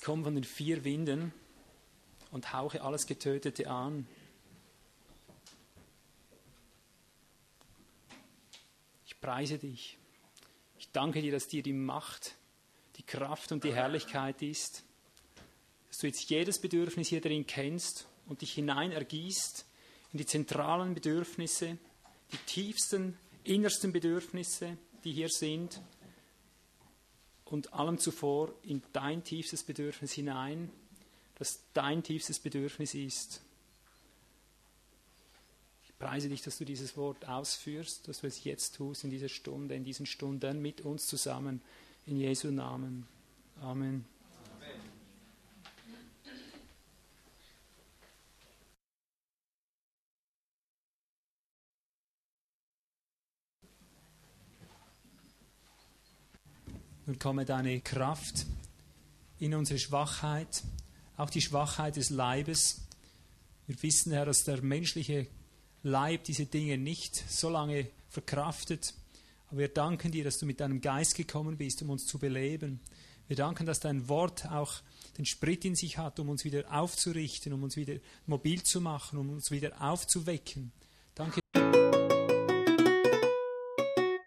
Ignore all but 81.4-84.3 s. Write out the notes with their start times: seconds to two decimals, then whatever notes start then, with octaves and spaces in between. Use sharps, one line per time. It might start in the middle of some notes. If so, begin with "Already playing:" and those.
81.55 A2 E3 C#4 A4
81.73 B4
81.93 C#5
82.10 C#5
82.29 B4
82.49 F#4
82.67 E4
82.78 E4
82.86 F#4
83.04 B4
83.13 A4
83.23 B4
83.78 C#5
83.97 F#4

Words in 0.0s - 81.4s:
komm von den vier Winden und hauche alles Getötete an. preise dich. Ich danke dir, dass dir die Macht, die Kraft und die Herrlichkeit ist. Dass du jetzt jedes Bedürfnis hier drin kennst und dich hinein ergießt in die zentralen Bedürfnisse, die tiefsten, innersten Bedürfnisse, die hier sind. Und allem zuvor in dein tiefstes Bedürfnis hinein, das dein tiefstes Bedürfnis ist preise dich, dass du dieses Wort ausführst, dass du es jetzt tust, in dieser Stunde, in diesen Stunden mit uns zusammen. In Jesu Namen. Amen. Nun komme deine Kraft in unsere Schwachheit, auch die Schwachheit des Leibes. Wir wissen, Herr, dass der menschliche Leib diese Dinge nicht so lange verkraftet. Aber wir danken dir, dass du mit deinem Geist gekommen bist, um uns zu beleben. Wir danken, dass dein Wort auch den Sprit in sich hat, um uns wieder aufzurichten, um uns wieder mobil zu machen, um uns wieder aufzuwecken. Danke